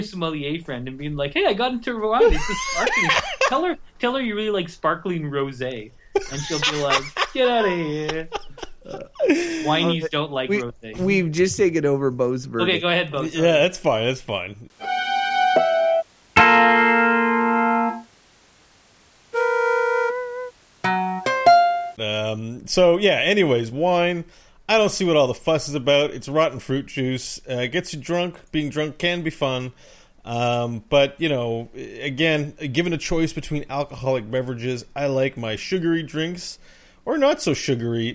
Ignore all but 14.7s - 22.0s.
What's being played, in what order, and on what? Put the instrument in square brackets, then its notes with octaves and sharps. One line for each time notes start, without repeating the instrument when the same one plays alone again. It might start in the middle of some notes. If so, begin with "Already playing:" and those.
[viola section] F#5 G5
[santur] E5
[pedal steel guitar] A#3 F4 A4
[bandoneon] A#4 [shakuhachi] B4
[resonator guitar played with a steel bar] F#3
C5
F5